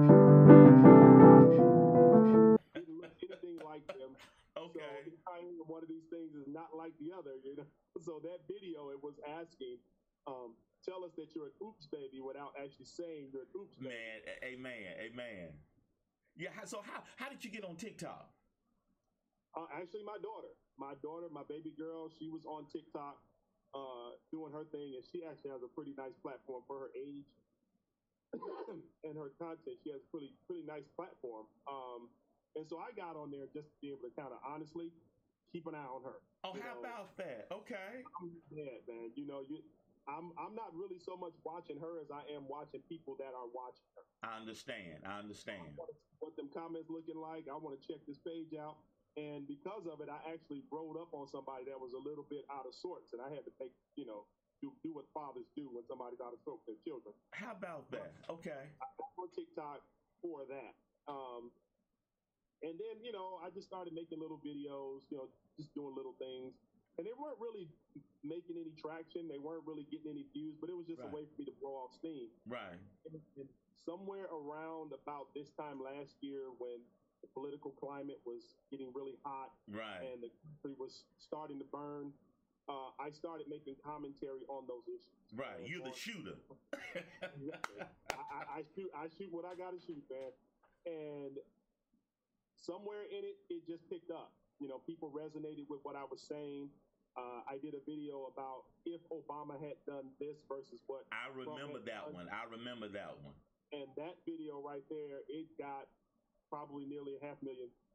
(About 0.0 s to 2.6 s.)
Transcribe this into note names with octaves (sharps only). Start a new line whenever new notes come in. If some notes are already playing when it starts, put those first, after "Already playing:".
Already playing: D3
G3 B3 D4
D3
G3 B3 D4
C3
E3 G3 D4 A4
C3
E3 G3 D4 A4
E3
B3 F4 B4
E3
B3 F4 B4
A3
E4 A4